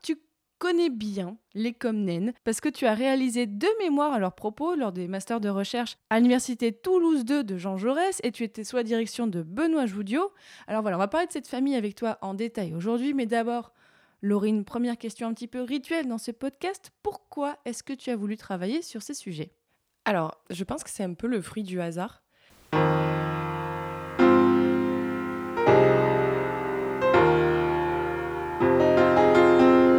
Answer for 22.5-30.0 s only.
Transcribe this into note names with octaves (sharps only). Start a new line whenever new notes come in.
F2 D#3
G#2 F3 C4 F4
A#4
C2 C3 F3 D#4 G#4
C5
D#2 D#3 F4 A#4
F2 C3 F3
D#4
C4 F4
D#4 G#4
C4 F4
C4